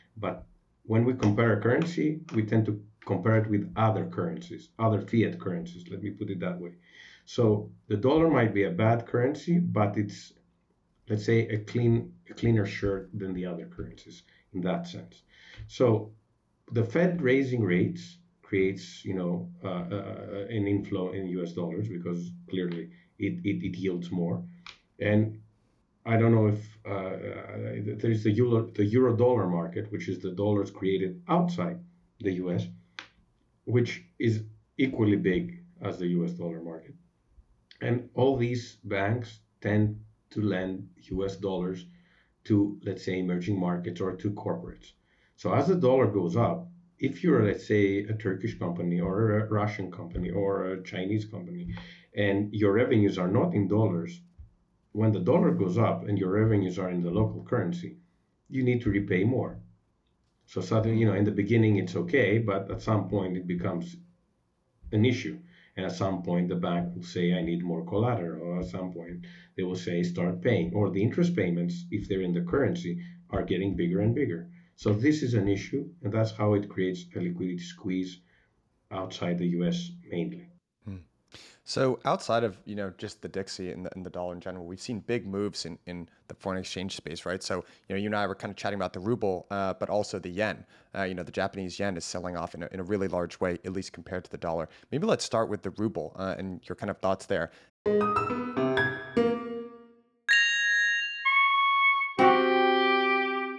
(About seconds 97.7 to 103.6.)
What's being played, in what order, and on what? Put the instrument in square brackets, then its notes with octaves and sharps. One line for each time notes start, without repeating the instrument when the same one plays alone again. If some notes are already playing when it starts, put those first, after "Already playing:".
[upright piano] G#3
D#6
E6
B3
C3
G#6
A#3
[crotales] G#6 A#6 F7
[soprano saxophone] C#6
[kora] C4 F#4 [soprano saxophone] G4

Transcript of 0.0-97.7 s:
but when we compare a currency we tend to compare it with other currencies other fiat currencies let me put it that way. So the dollar might be a bad currency but it's let's say a clean a cleaner shirt than the other currencies in that sense. So the fed raising rates creates you know uh, uh, an inflow in us dollars because clearly it, it, it yields more. And I don't know if uh, uh, there is the euro, the euro dollar market, which is the dollars created outside the US, which is equally big as the US dollar market. And all these banks tend to lend US dollars to, let's say, emerging markets or to corporates. So as the dollar goes up, if you're, let's say, a Turkish company or a Russian company or a Chinese company, and your revenues are not in dollars, when the dollar goes up and your revenues are in the local currency, you need to repay more. So suddenly, you know, in the beginning it's okay, but at some point it becomes an issue. And at some point, the bank will say, I need more collateral. Or at some point, they will say, start paying. Or the interest payments, if they're in the currency, are getting bigger and bigger. So this is an issue, and that's how it creates a liquidity squeeze outside the US mainly. So outside of you know just the DXY and the, and the dollar in general, we've seen big moves in, in the foreign exchange space, right? So you know you and I were kind of chatting about the ruble, uh, but also the yen. Uh, you know the Japanese yen is selling off in a, in a really large way, at least compared to the dollar. Maybe let's start with the ruble uh, and your kind of thoughts there.